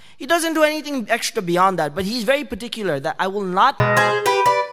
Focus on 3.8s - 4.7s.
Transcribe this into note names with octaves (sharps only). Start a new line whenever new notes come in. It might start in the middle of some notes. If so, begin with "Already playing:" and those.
Already playing: B2 G#3
G#4 C5
G4 B4
B4 D5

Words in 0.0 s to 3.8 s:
He doesn't do anything extra beyond that, but he's very particular that I will not